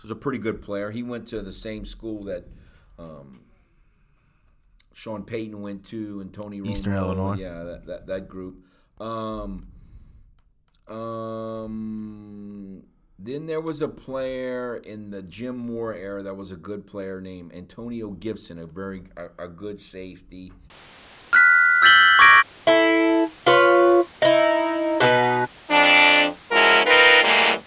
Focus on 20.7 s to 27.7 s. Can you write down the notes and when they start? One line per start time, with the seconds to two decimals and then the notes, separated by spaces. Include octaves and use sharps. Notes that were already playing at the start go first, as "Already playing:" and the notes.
21.33 F6 F#6 B6
21.82 E6 G6 A6 B6 F#7 G7
22.19 C#6 D6 G#6 A#6 D7
22.67 E4 A4
23.47 F4 B4 C#5
24.22 D#4 E4
25.00 B2 D#4 F#4 B4
25.70 F2 D4
26.51 F3 G#3 C#4 E4 F#4 A#4
26.85 C4 D#4 F4 A#4 B4
27.23 F#2 A2 E3 G3 G#3 A#3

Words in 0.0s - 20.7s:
Was a pretty good player. He went to the same school that um, Sean Payton went to and Tony Romo. Eastern Illinois. Yeah, that, that, that group. Um, um, then there was a player in the Jim Mora era that was a good player named Antonio Gibson, a very a, a good safety.